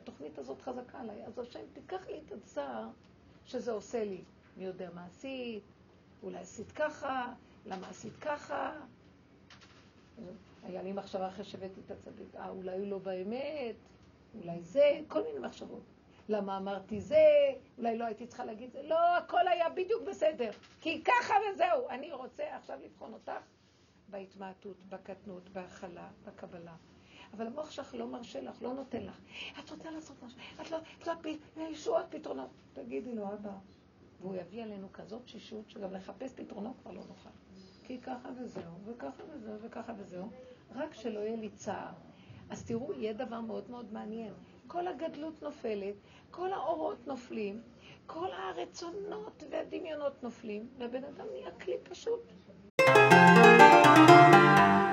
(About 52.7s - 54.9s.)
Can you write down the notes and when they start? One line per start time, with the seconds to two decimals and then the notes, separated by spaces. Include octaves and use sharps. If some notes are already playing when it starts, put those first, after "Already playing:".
52.79 C5
52.87 C3
52.95 G#4
53.11 F3 G4
53.27 G4
53.36 A#3
53.43 G#4
53.59 D4 G4
53.72 F4
53.84 C3 D4
53.96 D#4
54.08 D3 F4
54.33 G3 G4
54.57 G2